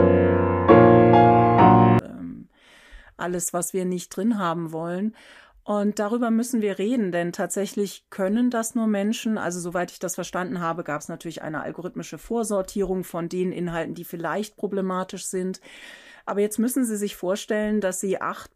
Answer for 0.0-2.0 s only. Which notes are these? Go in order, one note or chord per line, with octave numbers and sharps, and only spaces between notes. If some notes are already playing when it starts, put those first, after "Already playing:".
Already playing: F#2 F3 B3 A#4 C#5
B1 A#2 F3 A#3 C#5 F5
F5 G#5
A#1 A#2 F#3 F#5 A#5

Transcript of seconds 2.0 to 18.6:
ähm, alles, was wir nicht drin haben wollen. Und darüber müssen wir reden, denn tatsächlich können das nur Menschen. Also soweit ich das verstanden habe, gab es natürlich eine algorithmische Vorsortierung von den Inhalten, die vielleicht problematisch sind. Aber jetzt müssen Sie sich vorstellen, dass Sie acht